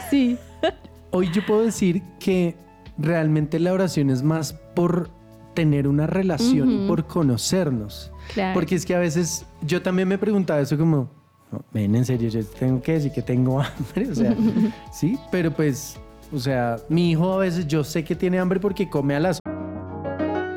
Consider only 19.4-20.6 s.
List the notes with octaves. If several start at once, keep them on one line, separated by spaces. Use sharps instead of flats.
F#2 D#4
F#3
F#2
D#3 G#3
F#2 C#4
F#3 D#4
G#4
F#4